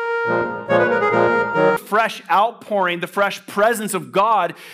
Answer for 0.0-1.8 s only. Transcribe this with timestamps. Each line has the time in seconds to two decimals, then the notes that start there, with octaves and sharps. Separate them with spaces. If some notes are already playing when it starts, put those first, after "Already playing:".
Already playing: A#4
0.26 A#2 F3 G#3
0.68 A#2 F3 G#3 C#5
0.80 B4
0.90 A#4
1.01 G#4
1.12 A#2 F3 G#3 A#4
1.54 D#3 F#3 A#4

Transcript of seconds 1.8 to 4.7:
fresh outpouring, the fresh presence of God